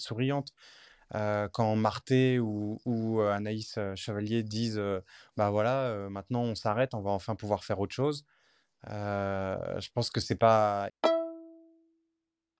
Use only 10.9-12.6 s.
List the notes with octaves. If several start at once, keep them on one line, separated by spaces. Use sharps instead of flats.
E4 E5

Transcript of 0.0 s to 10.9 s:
souriante. Euh, quand Marté ou, euh, Anaïs euh, Chevalier disent bah voilà maintenant on s'arrête on va enfin pouvoir faire autre chose je pense que c'est pas